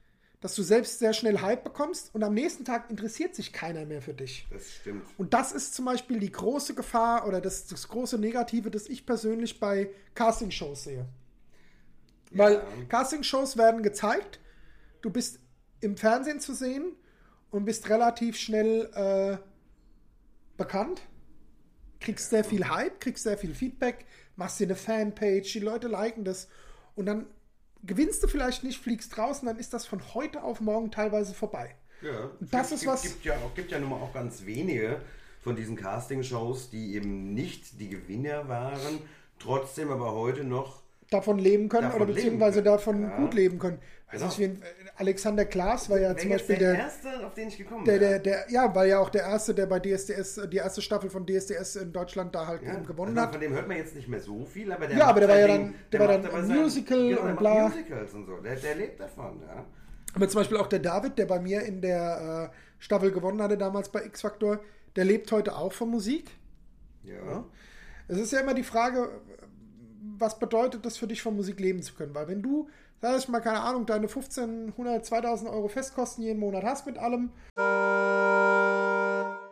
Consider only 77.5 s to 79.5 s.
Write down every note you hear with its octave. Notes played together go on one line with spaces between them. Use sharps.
G3 A#4